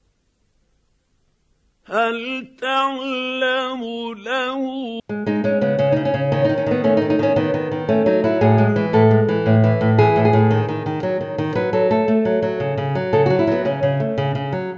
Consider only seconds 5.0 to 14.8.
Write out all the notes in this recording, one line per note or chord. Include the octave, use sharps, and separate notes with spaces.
G#3
G#3 D#4
G#3 C#4
C#3 B3
C#3 C#4
C#3 D#4
C#4
C#3
D#3 C#4
D#3 D#4
C#4
D#3 B3
A3 C#4
D#4
D#3
D#4
D#3 C#4
D#3 B3
D#3
D#3
A3 C#4
F#3 D#4
F#3 E4
A2 G#4
G#3
E3
A2 A4
G#3
E3
A2
E3
A2
E3 G#4
A2
G#4
A2
D#3
D#3
D#3
F#3
D#3
D#3
F#3 B4
F#3 A4
A3 A4
A3
F#3
F#3
C#3
C#3
F#3
C#3 A4
F#3 F#4
E4
F#3 B3
C#3 C#4
C#3
A3
C#3
C#3
F#3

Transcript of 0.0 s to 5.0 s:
هل تعلم له